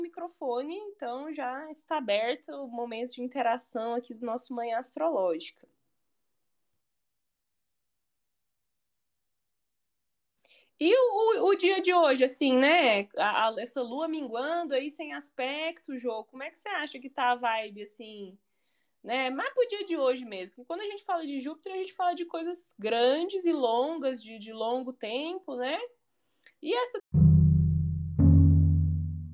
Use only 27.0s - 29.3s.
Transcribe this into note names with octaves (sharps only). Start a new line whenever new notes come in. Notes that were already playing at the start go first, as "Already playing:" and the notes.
F1 D#2 D#3 F#3
F2 D#3 A#3 C#4